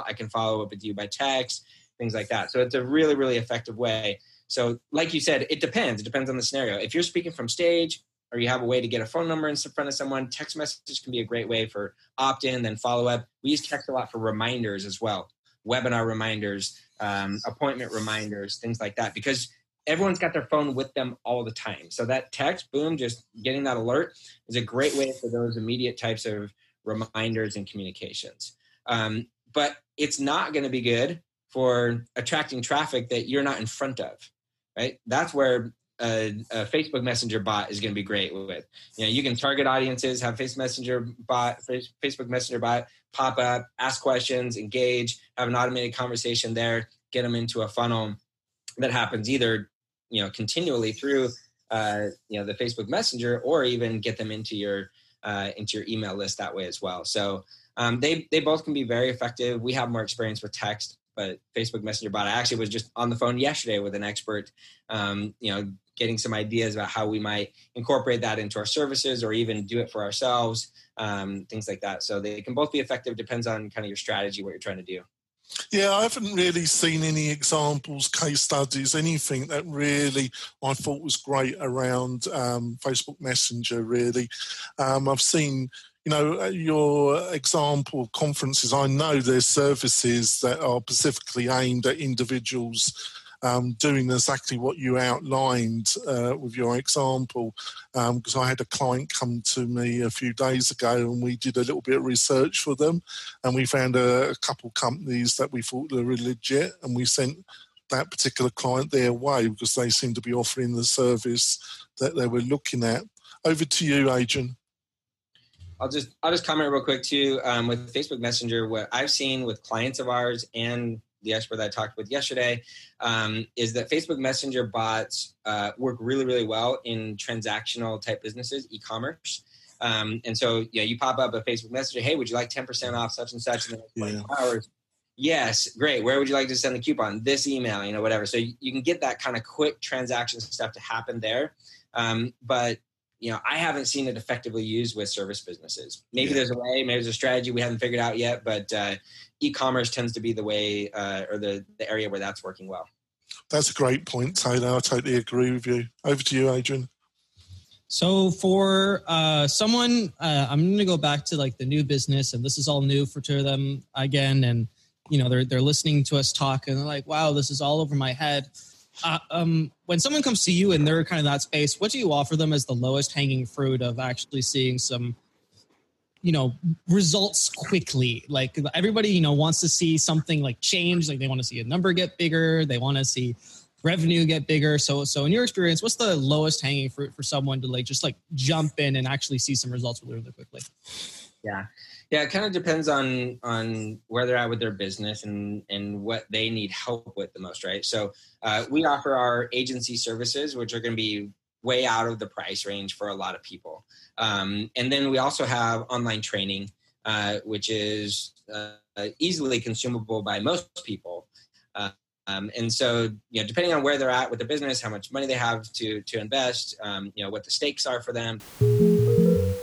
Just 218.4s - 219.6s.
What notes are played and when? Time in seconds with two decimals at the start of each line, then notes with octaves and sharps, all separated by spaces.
218.61 A#2 G#4
218.79 F3 A3 G#4
218.98 A#2 A4
219.08 A#4
219.18 F3 A3
219.26 B4
219.35 F#2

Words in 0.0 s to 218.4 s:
I can follow up with you by text, things like that. So it's a really, really effective way. So, like you said, it depends. It depends on the scenario. If you're speaking from stage, or you have a way to get a phone number in front of someone, text messages can be a great way for opt in, then follow up. We use text a lot for reminders as well, webinar reminders, um, appointment reminders, things like that, because everyone's got their phone with them all the time. So that text, boom, just getting that alert is a great way for those immediate types of reminders and communications. Um, but it's not going to be good for attracting traffic that you're not in front of, right? That's where a, a, Facebook Messenger bot is going to be great with. You know, you can target audiences, have Facebook Messenger bot, Facebook Messenger bot pop up, ask questions, engage, have an automated conversation there, get them into a funnel that happens either you know continually through uh, you know the Facebook Messenger, or even get them into your uh, into your email list that way as well. So um, they they both can be very effective. We have more experience with text, but Facebook Messenger bot. I actually was just on the phone yesterday with an expert, um, you know, getting some ideas about how we might incorporate that into our services or even do it for ourselves, um, things like that. So they can both be effective. Depends on kind of your strategy, what you're trying to do. Yeah, I haven't really seen any examples, case studies, anything that really I thought was great around um, Facebook Messenger. Really, um, I've seen you know, uh, your example conferences, I know there's services that are specifically aimed at individuals um, doing exactly what you outlined uh, with your example. Because um, I had a client come to me a few days ago and we did a little bit of research for them and we found a, a couple companies that we thought were legit and we sent that particular client their way because they seemed to be offering the service that they were looking at. Over to you, Adrian. I'll just I'll just comment real quick too um, with Facebook Messenger. What I've seen with clients of ours and the expert that I talked with yesterday, um, is that Facebook Messenger bots uh, work really, really well in transactional type businesses, e-commerce. Um, and so, yeah, you pop up a Facebook Messenger, hey, would you like 10% off such and such in the next yeah. hours? Yes, great. Where would you like to send the coupon? This email, you know, whatever. So you can get that kind of quick transaction stuff to happen there. Um, but you know, I haven't seen it effectively used with service businesses. Maybe yeah. there's a way, maybe there's a strategy we haven't figured out yet, but uh, e-commerce tends to be the way uh, or the, the area where that's working well. That's a great point, Taylor. I totally agree with you. Over to you, Adrian. So for uh, someone, uh, I'm going to go back to like the new business, and this is all new for to them again, and you know they're they're listening to us talk, and they're like, "Wow, this is all over my head." Uh, um, when someone comes to you and they're kind of that space, what do you offer them as the lowest hanging fruit of actually seeing some you know results quickly? Like everybody you know wants to see something like change like they want to see a number get bigger they want to see revenue get bigger. So so in your experience what's the lowest hanging fruit for someone to like just like jump in and actually see some results really, really quickly yeah yeah it kind of depends on on where they're at with their business and and what they need help with the most right so uh, we offer our agency services which are going to be way out of the price range for a lot of people. Um, and then we also have online training, uh, which is uh, easily consumable by most people. Uh, um, and so, you know, depending on where they're at with the business, how much money they have to to invest, um, you know, what the stakes are for them,